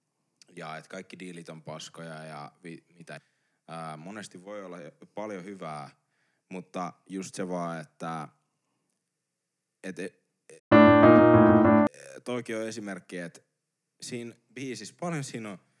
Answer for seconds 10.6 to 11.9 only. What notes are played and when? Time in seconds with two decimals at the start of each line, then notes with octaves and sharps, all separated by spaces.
10.71 A2 D4
10.87 A2
11.03 A#2 D#4
11.18 A#2
11.34 A2
11.49 A2
11.64 A2 D4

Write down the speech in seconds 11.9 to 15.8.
toikin on esimerkki, että siinä biisissä paljon siinä on,